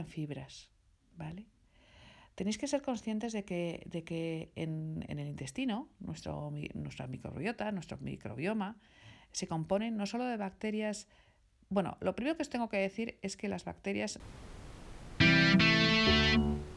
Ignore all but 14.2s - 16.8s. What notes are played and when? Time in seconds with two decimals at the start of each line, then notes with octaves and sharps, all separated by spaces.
15.21 C3 E3 G3
15.60 A3
16.06 D2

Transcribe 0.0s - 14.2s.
en fibras, ¿vale? Tenéis que ser conscientes de que, de que en, el intestino, nuestro, nuestra microbiota, nuestro microbioma, se compone no solo de bacterias bueno, lo primero que os tengo que decir es que las bacterias